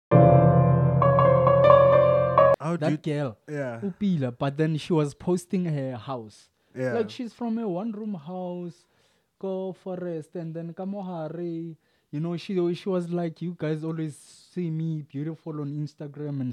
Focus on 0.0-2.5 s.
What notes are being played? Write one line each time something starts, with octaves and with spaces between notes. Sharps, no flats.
F1 E2 C#3 E3 C5 D5
C#5
C#5
C5
C#5
D5
C#5
C5 D5
C#5 D#5